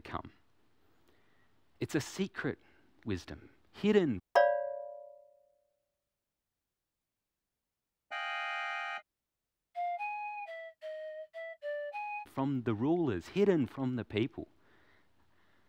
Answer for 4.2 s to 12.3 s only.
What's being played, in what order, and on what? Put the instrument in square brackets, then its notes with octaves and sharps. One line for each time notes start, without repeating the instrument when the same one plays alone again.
[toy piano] C#5 D5 F5 B5
[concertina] D#5 F5 G5 G#5 F#6
[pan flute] F5
G#5
E5
D#5
E5
D5
G#5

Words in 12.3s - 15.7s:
from the rulers, hidden from the people.